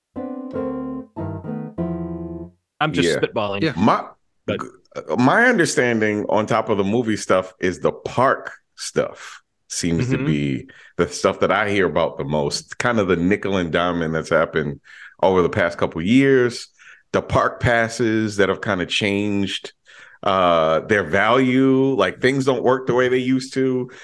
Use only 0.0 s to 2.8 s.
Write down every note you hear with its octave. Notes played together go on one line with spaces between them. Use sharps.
B3 C4 D4 D5
D2 D3 C4 A4 A#4 C#5
G2 D#3 D#4 E4 A5
D#3 A3 B3
E2 F3 E4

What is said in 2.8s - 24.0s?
I'm just Yeah. spitballing. Yeah. My But- my understanding on top of the movie stuff is the park stuff seems to Mhm. be the stuff that I hear about the most. Kind of the nickel and diamond that's happened over the past couple years. The park passes that have kind of changed uh their value like things don't work the way they used to.